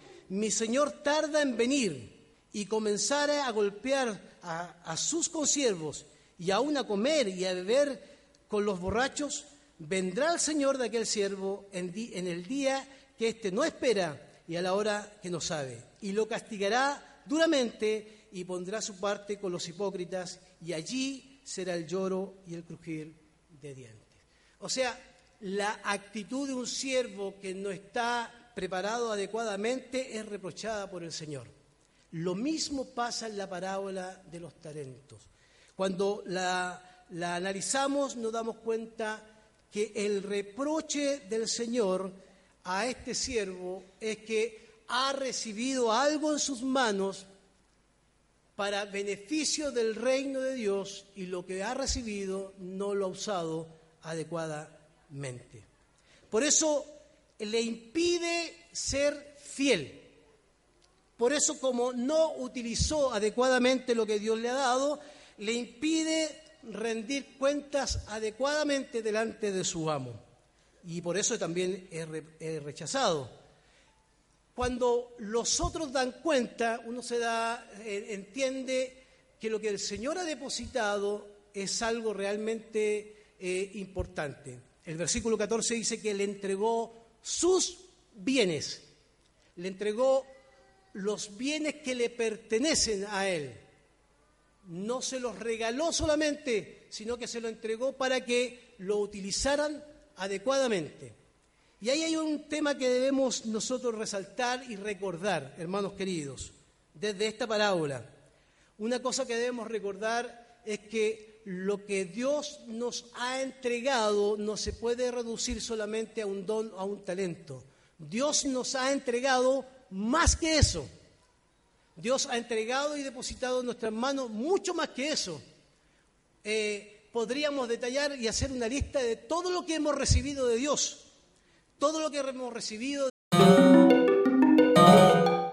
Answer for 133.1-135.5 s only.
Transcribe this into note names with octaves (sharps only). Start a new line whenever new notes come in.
F3
F#3 G4
C4
E4
B4
G4
C4
D#4
B4
F3 D#5
F#3
F3 G#4
B4
G5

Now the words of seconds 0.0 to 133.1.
mi Señor tarda en venir, y comenzara a golpear a, sus consiervos y aún a comer y a beber con los borrachos, vendrá el Señor de aquel siervo en, en el día que éste no espera y a la hora que no sabe, y lo castigará duramente y pondrá su parte con los hipócritas, y allí será el lloro y el crujir de dientes. O sea, la actitud de un siervo que no está preparado adecuadamente es reprochada por el Señor. Lo mismo pasa en la parábola de los talentos. Cuando la, analizamos nos damos cuenta que el reproche del Señor a este siervo es que ha recibido algo en sus manos para beneficio del reino de Dios y lo que ha recibido no lo ha usado adecuadamente. Por eso le impide ser fiel. Por eso, como no utilizó adecuadamente lo que Dios le ha dado, le impide rendir cuentas adecuadamente delante de su amo. Y por eso también es rechazado. Cuando los otros dan cuenta, uno se da, eh, entiende que lo que el Señor ha depositado es algo realmente eh, importante. El versículo 14 dice que le entregó sus bienes, le entregó los bienes que le pertenecen a él. No se los regaló solamente, sino que se lo entregó para que lo utilizaran adecuadamente. Y ahí hay un tema que debemos nosotros resaltar y recordar, hermanos queridos, desde esta parábola. Una cosa que debemos recordar es que lo que Dios nos ha entregado no se puede reducir solamente a un don, a un talento. Dios nos ha entregado más que eso. Dios ha entregado y depositado en nuestras manos mucho más que eso. Eh, podríamos detallar y hacer una lista de todo lo que hemos recibido de Dios, todo lo que hemos recibido